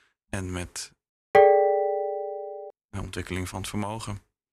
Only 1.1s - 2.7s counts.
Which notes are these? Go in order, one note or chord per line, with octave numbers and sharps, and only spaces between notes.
G#4 A4 D5 G5 B6